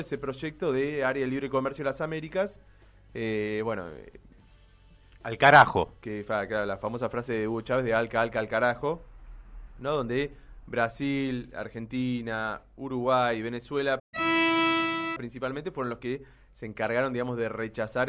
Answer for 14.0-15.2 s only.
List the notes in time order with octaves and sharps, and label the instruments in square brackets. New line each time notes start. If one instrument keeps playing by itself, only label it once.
[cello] E4 E5